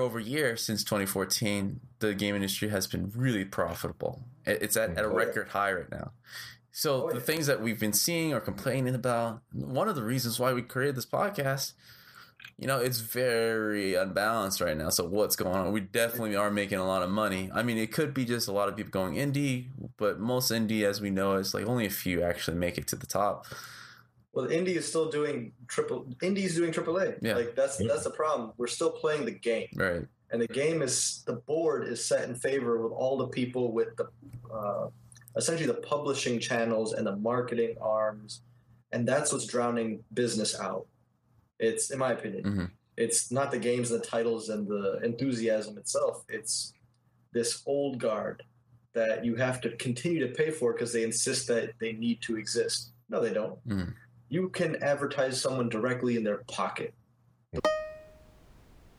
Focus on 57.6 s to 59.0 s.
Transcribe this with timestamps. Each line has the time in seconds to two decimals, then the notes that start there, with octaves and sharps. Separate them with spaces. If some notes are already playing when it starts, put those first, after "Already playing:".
57.65 D#5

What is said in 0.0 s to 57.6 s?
over year since 2014 the game industry has been really profitable it's at, at a oh, record high right now. So oh, the things that we've been seeing or complaining about, one of the reasons why we created this podcast, you know, it's very unbalanced right now. So what's going on? We definitely are making a lot of money. I mean, it could be just a lot of people going indie, but most indie, as we know, is like only a few actually make it to the top. Well, indie is still doing triple. Indie's doing AAA. Yeah. Like that's that's the problem. We're still playing the game. Right and the game is the board is set in favor with all the people with the uh, essentially the publishing channels and the marketing arms and that's what's drowning business out it's in my opinion mm-hmm. it's not the games and the titles and the enthusiasm itself it's this old guard that you have to continue to pay for because they insist that they need to exist no they don't mm-hmm. You can advertise someone directly in their pocket the